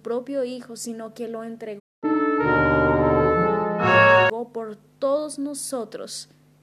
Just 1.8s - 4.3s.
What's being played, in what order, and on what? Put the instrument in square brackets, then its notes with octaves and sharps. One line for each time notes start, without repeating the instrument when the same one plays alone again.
[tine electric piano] D4 D#4 [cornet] A4
[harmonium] D#2 B2 D3 [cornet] A#4
[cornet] A4
[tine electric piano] F3 [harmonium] G#3
[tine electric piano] A2 E6 [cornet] A#3 [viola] F#4 C#5